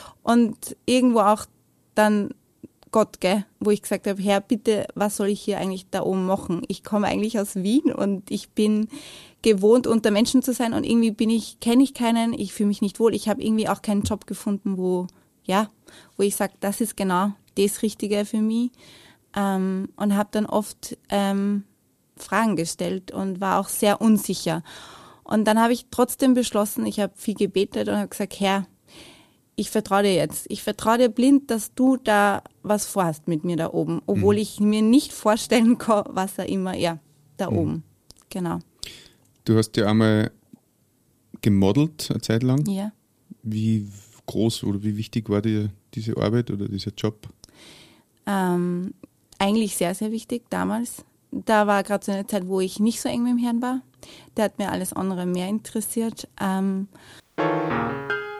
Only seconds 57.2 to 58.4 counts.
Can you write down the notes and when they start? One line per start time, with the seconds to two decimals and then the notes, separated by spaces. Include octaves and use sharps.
57.38 D#3 E3 F4 A4 C#5
57.70 D#2 A#2 C#3 A#3
57.89 C#3
58.10 G#4 G#5 F6 G6